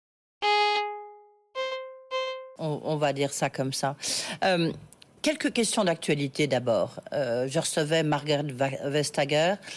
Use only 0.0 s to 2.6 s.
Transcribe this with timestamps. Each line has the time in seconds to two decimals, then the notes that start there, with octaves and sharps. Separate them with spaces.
0.42 G#4
1.56 C5
2.12 C5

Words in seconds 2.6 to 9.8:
On, on va dire ça comme ça. Euh, Quelques questions d'actualité d'abord. Euh, je recevais Margaret Vestager,